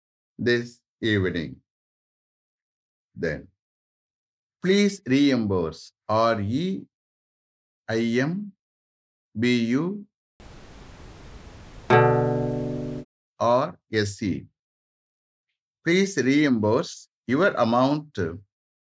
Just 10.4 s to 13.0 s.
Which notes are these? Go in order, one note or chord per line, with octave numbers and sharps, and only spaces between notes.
B2 D3